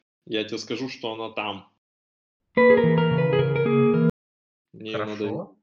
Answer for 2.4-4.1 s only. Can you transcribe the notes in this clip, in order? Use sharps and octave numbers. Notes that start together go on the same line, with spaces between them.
A#3 B4
G#4
A#4
E3
A#4
C#3
B4
G#4
C#3 A#4
A#4
A#3 G#4
E3 A#4